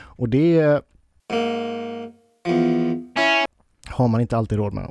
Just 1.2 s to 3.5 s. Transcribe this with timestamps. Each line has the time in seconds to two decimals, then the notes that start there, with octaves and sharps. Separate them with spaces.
1.30 G#2 A#3
2.45 E2 F3
3.17 C#4 E4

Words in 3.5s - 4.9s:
har man inte alltid råd med.